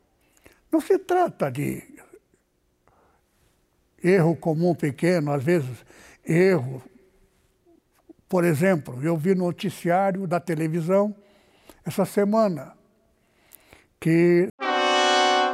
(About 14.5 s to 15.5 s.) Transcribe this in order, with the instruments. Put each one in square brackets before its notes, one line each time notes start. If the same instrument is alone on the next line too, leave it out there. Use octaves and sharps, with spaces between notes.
[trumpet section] B3 C4 D4 F#4